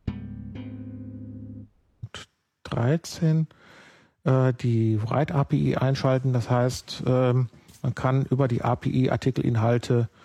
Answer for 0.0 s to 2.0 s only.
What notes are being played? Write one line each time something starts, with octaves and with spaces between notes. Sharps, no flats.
C#2 G#2 G3 B3
D2 G#2 B3 C4